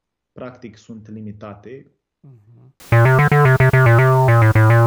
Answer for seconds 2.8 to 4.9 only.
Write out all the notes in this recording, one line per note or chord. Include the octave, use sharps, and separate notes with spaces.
A#2
C3
D3
D3
C3
C3
C3
A#2
C3
A#2
A2
A2
A#2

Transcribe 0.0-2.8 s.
practic sunt limitate uh-huh.